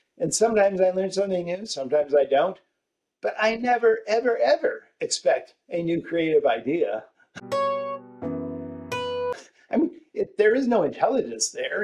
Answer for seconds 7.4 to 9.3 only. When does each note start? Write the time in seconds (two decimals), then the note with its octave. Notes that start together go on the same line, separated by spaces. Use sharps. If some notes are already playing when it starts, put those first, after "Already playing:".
Already playing: B2 G3 B3 F#4
7.52 C#5
8.22 F#2 E3 B3
8.92 B4